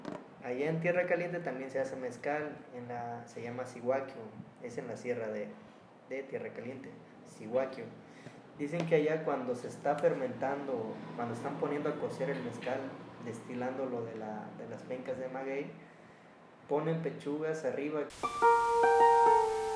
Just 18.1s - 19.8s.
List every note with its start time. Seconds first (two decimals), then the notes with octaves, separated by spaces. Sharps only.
18.23 D6
18.42 A#4
18.83 G5
19.00 A#5
19.26 A4